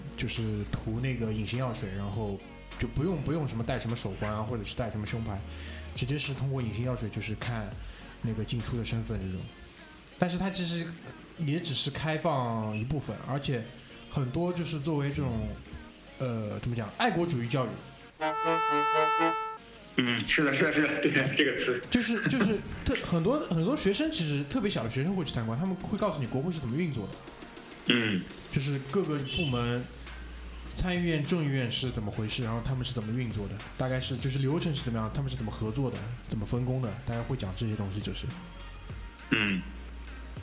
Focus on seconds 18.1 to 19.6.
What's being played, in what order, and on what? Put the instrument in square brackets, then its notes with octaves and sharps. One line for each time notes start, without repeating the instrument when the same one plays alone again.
[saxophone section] D#3 [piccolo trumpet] A4
[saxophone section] E3
D3
D#3
E3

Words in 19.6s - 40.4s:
嗯，是的，是的，是的，对，这个词。就是就是特很多很多学生其实特别小的学生会去参观，他们会告诉你国会是怎么运作的，嗯就是各个部门。参议院、众议院是怎么回事？然后他们是怎么运作的？大概是就是流程是怎么样？他们是怎么合作的？怎么分工的？大家会讲这些东西，就是嗯